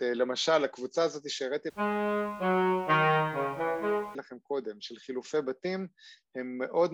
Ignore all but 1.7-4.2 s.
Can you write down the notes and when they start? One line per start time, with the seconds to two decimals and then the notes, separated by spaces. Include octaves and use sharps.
1.78 G#3
2.40 F#3
2.88 D#3
3.34 C#3
3.57 E3
3.80 G#3